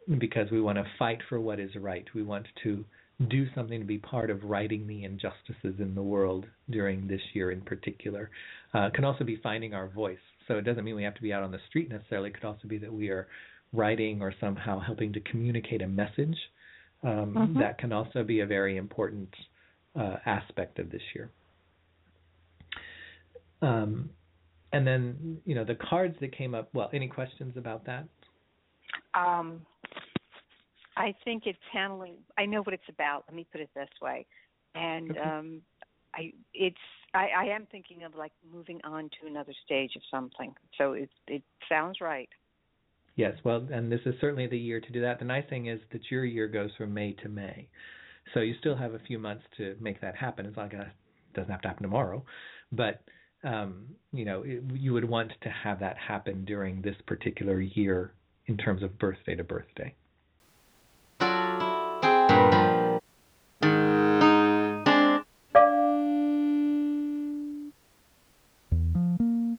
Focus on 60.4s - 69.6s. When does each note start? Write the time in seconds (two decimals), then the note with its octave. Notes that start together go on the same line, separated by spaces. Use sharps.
61.20 F#3 F4 F#4 A4 D5
61.60 E4
62.02 C4 G#4 G5 G#5
62.29 G2 A#2 B3 A#4
62.52 A#2 F3 G3
63.62 G#2 D#3
64.21 D#4
64.86 G#3 C4 D4
65.55 D4 D5 F5 D6
68.71 E2
68.95 F3
69.20 A#3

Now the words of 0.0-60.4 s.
because we want to fight for what is right. We want to do something to be part of righting the injustices in the world during this year in particular. Uh, it can also be finding our voice. So it doesn't mean we have to be out on the street necessarily. It could also be that we are writing or somehow helping to communicate a message. Um, mm-hmm. That can also be a very important uh, aspect of this year. Um, and then, you know, the cards that came up. Well, any questions about that? Um, I think it's handling. I know what it's about. Let me put it this way, and Okay. um, I it's. I, I am thinking of like moving on to another stage of something. So it it sounds right. Yes, well, and this is certainly the year to do that. The nice thing is that your year goes from May to May, so you still have a few months to make that happen. It's not gonna doesn't have to happen tomorrow, but um, you know it, you would want to have that happen during this particular year in terms of birthday to birthday.